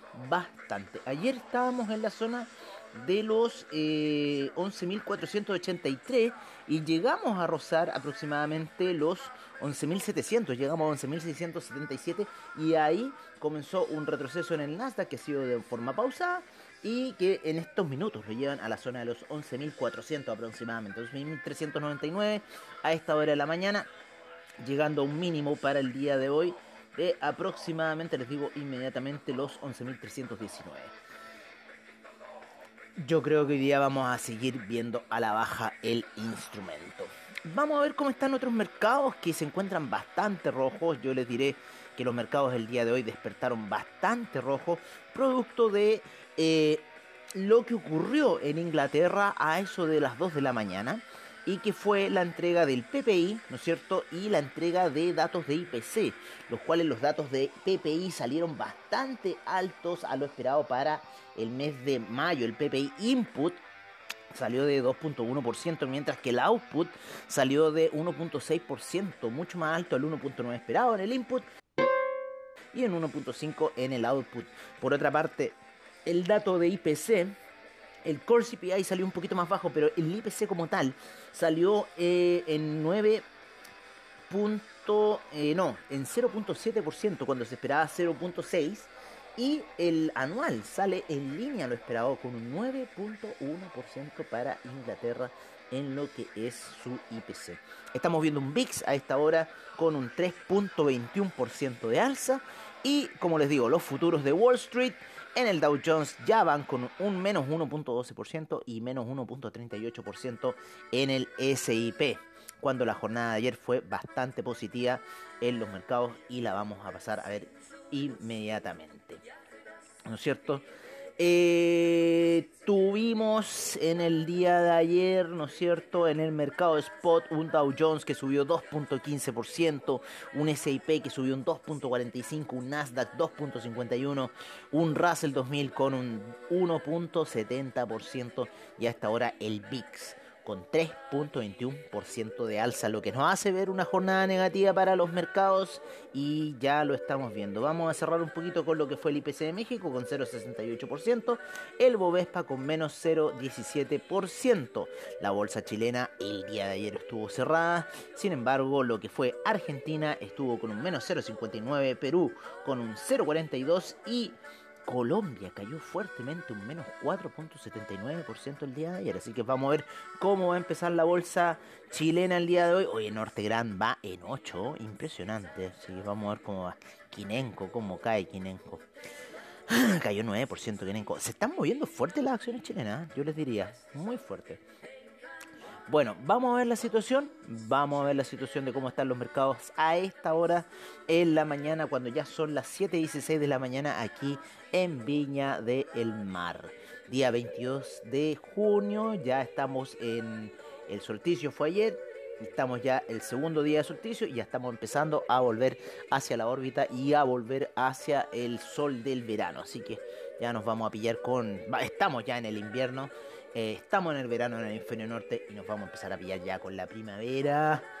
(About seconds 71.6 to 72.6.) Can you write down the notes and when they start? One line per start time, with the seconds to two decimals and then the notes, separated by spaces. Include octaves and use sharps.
71.78 C5 C#5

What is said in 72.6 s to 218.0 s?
y en 1.5 en el output. Por otra parte, el dato de IPC el Core CPI salió un poquito más bajo, pero el IPC como tal salió eh, en 9. Eh, no, en 0.7% cuando se esperaba 0.6%. Y el anual sale en línea lo esperado con un 9.1% para Inglaterra en lo que es su IPC. Estamos viendo un VIX a esta hora con un 3.21% de alza. Y como les digo, los futuros de Wall Street en el Dow Jones ya van con un menos 1.12% y menos 1.38% en el SIP. Cuando la jornada de ayer fue bastante positiva en los mercados y la vamos a pasar a ver inmediatamente. ¿No es cierto? Eh, tuvimos en el día de ayer, ¿no es cierto?, en el mercado spot un Dow Jones que subió 2.15%, un SIP que subió un 2.45%, un Nasdaq 2.51%, un Russell 2000 con un 1.70% y hasta ahora el VIX con 3.21% de alza, lo que nos hace ver una jornada negativa para los mercados y ya lo estamos viendo. Vamos a cerrar un poquito con lo que fue el IPC de México con 0.68%, el Bovespa con menos 0.17%. La bolsa chilena el día de ayer estuvo cerrada, sin embargo lo que fue Argentina estuvo con un menos 0.59%, Perú con un 0.42% y Colombia cayó fuertemente un menos 4.79% el día de ayer. Así que vamos a ver cómo va a empezar la bolsa chilena el día de hoy. Hoy Norte Gran va en 8, impresionante. Así que vamos a ver cómo va Quinenco, cómo cae Quinenco. Cayó 9%. Se están moviendo fuerte las acciones chilenas, yo les diría, muy fuerte. Bueno, vamos a ver la situación. Vamos a ver la situación de cómo están los mercados a esta hora en la mañana, cuando ya son las 7:16 de la mañana aquí en Viña del Mar. Día 22 de junio, ya estamos en el solsticio, fue ayer. Estamos ya el segundo día de solsticio y ya estamos empezando a volver hacia la órbita y a volver hacia el sol del verano. Así que ya nos vamos a pillar con. Estamos ya en el invierno eh, estamos en el verano en el hemisferio norte y nos vamos a empezar a pillar ya con la primavera.